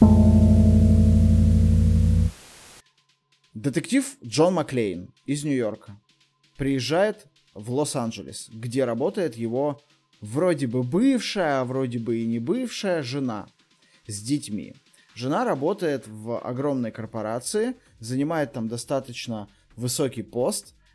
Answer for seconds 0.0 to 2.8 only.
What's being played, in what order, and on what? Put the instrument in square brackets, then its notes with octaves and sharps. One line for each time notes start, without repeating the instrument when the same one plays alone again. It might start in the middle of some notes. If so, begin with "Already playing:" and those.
[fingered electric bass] A1 F2 G#3 A3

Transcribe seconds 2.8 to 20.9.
Детектив Джон Маклейн из Нью-Йорка приезжает в Лос-Анджелес, где работает его вроде бы бывшая, а вроде бы и не бывшая жена с детьми. Жена работает в огромной корпорации, занимает там достаточно высокий пост